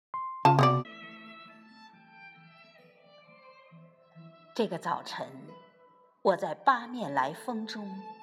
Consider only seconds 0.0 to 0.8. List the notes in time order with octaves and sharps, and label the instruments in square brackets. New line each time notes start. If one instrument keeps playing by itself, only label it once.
[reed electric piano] C6
[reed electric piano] C#3 [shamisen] F4 A5
[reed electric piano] C3 [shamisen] B3 F#4 D5